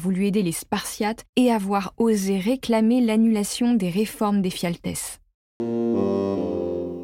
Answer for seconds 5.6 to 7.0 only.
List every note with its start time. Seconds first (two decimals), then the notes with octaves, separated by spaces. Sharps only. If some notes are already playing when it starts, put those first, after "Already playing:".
Already playing: A#2
5.94 G2
6.37 F2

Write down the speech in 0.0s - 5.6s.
voulu aider les Spartiates et avoir osé réclamer l'annulation des réformes d'Ephialtès.